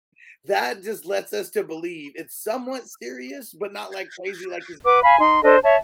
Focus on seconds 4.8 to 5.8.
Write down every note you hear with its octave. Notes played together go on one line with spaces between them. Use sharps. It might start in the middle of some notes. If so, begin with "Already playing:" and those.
B4 F#5 D6
F5 G#5 B5
D#4 C6
D4 A4 C5 D#5
C#5 E5 A5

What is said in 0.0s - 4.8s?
That just lets us to believe it's somewhat serious, but not like crazy, like he's